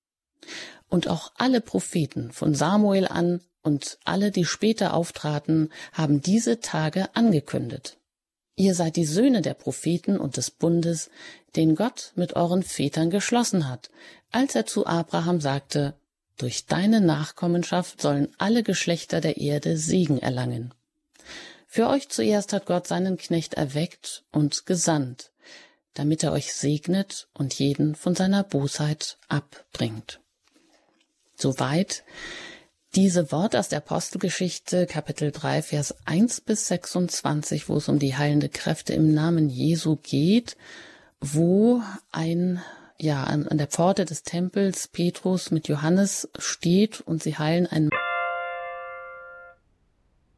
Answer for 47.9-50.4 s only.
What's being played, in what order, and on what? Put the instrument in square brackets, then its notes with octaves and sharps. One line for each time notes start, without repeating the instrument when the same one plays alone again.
[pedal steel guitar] C5 D5 F5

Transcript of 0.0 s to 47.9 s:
Und auch alle Propheten von Samuel an und alle, die später auftraten, haben diese Tage angekündigt. Ihr seid die Söhne der Propheten und des Bundes, den Gott mit euren Vätern geschlossen hat, als er zu Abraham sagte, durch deine Nachkommenschaft sollen alle Geschlechter der Erde Segen erlangen. Für euch zuerst hat Gott seinen Knecht erweckt und gesandt, damit er euch segnet und jeden von seiner Bosheit abbringt. Soweit diese Worte aus der Apostelgeschichte, Kapitel 3, Vers 1 bis 26, wo es um die heilende Kräfte im Namen Jesu geht, wo ein, ja, an, an der Pforte des Tempels Petrus mit Johannes steht und sie heilen einen